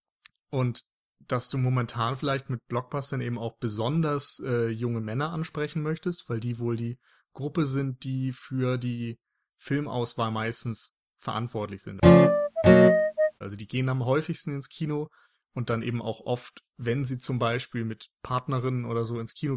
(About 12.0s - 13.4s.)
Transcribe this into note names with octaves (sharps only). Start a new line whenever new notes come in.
C#3 F3 A3 C#4 F4 D5
E5
B2 F#3 A#3 D#5
D#5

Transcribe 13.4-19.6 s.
Also die gehen am häufigsten ins Kino und dann eben auch oft, wenn sie zum Beispiel mit Partnerinnen oder so ins Kino